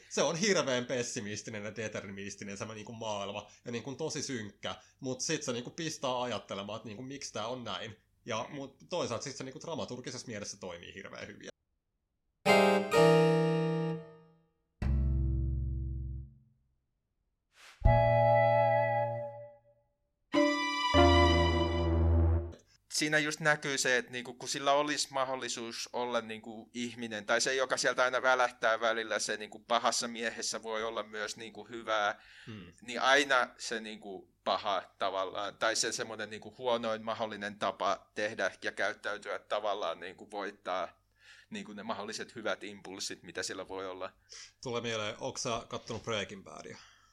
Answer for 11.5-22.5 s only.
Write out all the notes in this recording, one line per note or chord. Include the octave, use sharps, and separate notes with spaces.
G3 G#3 D#4 C5 E5 F5
E3 D4 A#4 D#6
C2 A2
A#2 D5 E5 G#5
D4 E4 D5 B5 D6
E2 C#4 F4 D5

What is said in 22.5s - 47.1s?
Et... Siinä just näkyy se, että niinku, kun sillä olisi mahdollisuus olla niinku, ihminen, tai se, joka sieltä aina välähtää välillä, se niinku, pahassa miehessä voi olla myös niinku, hyvää, hmm. niin aina se niinku, paha tavallaan, tai se semmoinen niinku, huonoin mahdollinen tapa tehdä ja käyttäytyä tavallaan niinku, voittaa niin kuin ne mahdolliset hyvät impulssit, mitä sillä voi olla. Tulee mieleen, onko sä kattonut Breaking Badia?